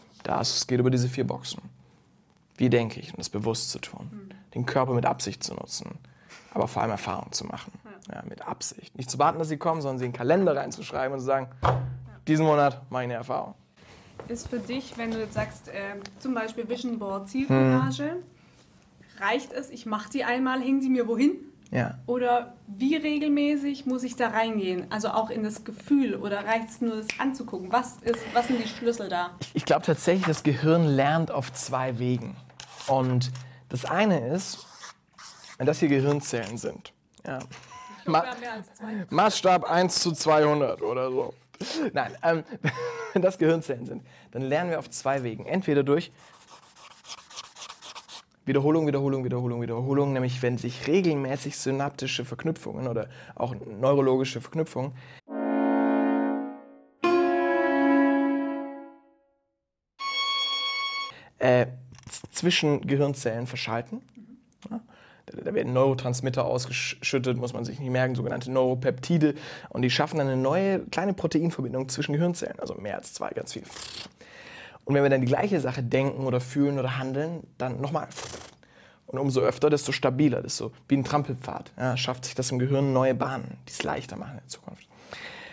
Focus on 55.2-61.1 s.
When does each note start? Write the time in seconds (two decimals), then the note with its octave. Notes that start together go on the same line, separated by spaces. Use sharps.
55.30 A3 B3 C#4 D#4 F4 F#4
57.04 C#4 E4 F4
60.01 C#6